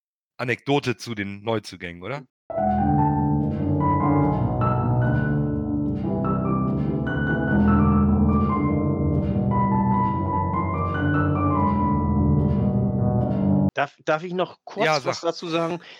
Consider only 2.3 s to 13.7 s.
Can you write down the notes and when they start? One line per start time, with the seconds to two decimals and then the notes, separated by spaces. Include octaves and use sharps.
2.50 E5
2.57 E1 F#5
2.78 D2 D3 G5
2.98 E1 A5
3.19 D2 D3
3.40 F#1
3.60 F#2 D3
3.79 F#1 B5
4.00 F#2 D3 C6
4.20 B1
4.41 B2
4.61 B1 E6
4.82 B2
5.02 D2 F#6
5.22 D3
5.42 D2
5.64 D3
5.84 C2
6.04 C3 E3
6.24 C2 E6
6.45 C3 E3 D6
6.66 D2
6.86 C3 E3
7.06 D2 F#6
7.27 C3 E3 F#6
7.47 E1 F#6
7.68 D2 D3 E6
7.79 D6
7.88 E1 E6
8.09 D2 D3
8.28 F#1 D6
8.49 E2 D3 C6
8.70 F#1
8.90 E2 D3
9.10 C2
9.31 B2
9.51 C2 B5
9.71 B2 A5
9.82 A5
9.92 F#1 B5
10.12 F#2 E3
10.26 B5
10.32 F#1 A5
10.53 F#2 E3 C6
10.74 F#1 D6
10.94 F#2 D3 F#6
11.14 F#1 E6
11.35 F#2 D3 D6
11.50 C6
11.55 E1 B5
11.75 D2 D3 B5
11.97 E1
12.16 D2 D3
12.37 C2
12.57 B2
12.78 C2
12.98 B2
13.18 G1
13.39 F#2 D3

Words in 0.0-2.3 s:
Anekdote zu den Neuzugängen, oder?